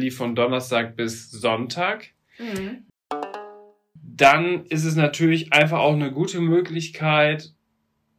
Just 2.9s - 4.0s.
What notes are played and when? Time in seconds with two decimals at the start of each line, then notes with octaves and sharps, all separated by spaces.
3.11 D3
3.23 G3
3.34 G#3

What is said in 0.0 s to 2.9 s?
lief von Donnerstag bis Sonntag. Mhm.